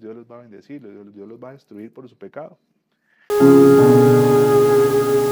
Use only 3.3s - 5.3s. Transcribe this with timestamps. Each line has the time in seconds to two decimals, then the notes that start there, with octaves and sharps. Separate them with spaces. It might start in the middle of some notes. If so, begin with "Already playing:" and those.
Already playing: G#4
3.40 C#3 F3
3.78 B2 D3
4.90 G#4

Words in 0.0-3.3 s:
Dios los va a bendecir, Dios, Dios los va a destruir por su pecado.